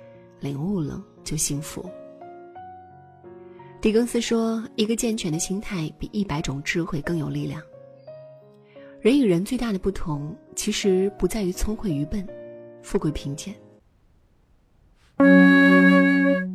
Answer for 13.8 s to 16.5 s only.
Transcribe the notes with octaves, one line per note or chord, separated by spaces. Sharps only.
F#3 C#4 C#5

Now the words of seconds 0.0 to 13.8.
领悟了就幸福。狄更斯说：“一个健全的心态比一百种智慧更有力量。”人与人最大的不同，其实不在于聪慧愚笨、富贵贫贱，